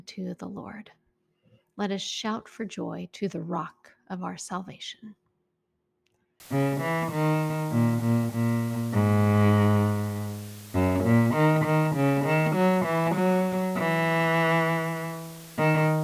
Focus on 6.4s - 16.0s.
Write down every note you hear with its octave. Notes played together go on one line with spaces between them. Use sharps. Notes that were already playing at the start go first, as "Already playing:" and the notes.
C#3
E3
D#3
A#2
A#2
A#2
G#2
F#2
A#2
D#3
D#3
C#3
D#3
F#3
E3
F#3
E3
D#3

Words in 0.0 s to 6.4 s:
to the Lord. Let us shout for joy to the rock of our salvation.